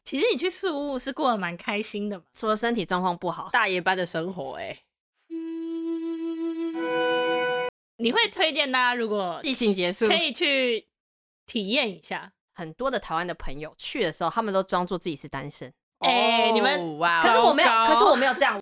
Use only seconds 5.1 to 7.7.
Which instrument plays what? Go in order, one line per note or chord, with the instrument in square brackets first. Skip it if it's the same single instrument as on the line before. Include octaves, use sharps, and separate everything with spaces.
[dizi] E4
[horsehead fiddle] B4 F#5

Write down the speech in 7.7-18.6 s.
你会推荐大家如果疫情结束可以去。体验一下，很多的台湾的朋友去的时候，他们都装作自己是单身。哎、欸，你们哇！可是我没有，可是我 没有这样。